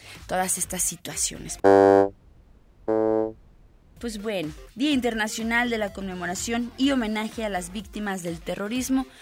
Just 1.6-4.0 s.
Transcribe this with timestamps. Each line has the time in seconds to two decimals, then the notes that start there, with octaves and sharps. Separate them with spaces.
1.64 G2
2.88 A2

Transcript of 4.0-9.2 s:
Pues bueno, Día Internacional de la Conmemoración y homenaje a las víctimas del terrorismo.